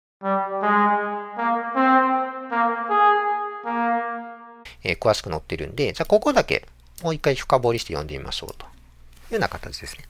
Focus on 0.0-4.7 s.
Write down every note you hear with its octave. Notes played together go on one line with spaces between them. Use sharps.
G3
G#3
A#3
C4
A#3
G#4
A#3